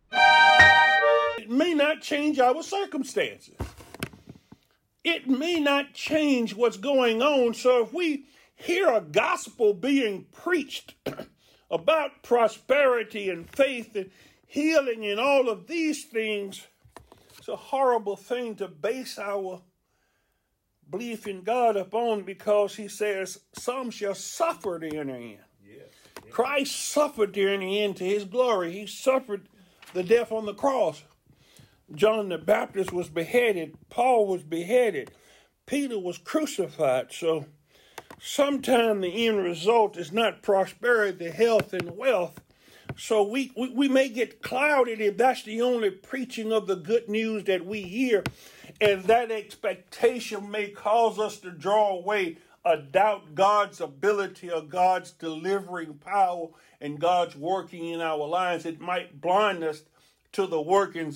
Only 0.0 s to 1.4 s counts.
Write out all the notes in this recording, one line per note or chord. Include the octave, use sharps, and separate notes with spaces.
D#5 F#5 G5 A#5
A#6
A#4 D5 D6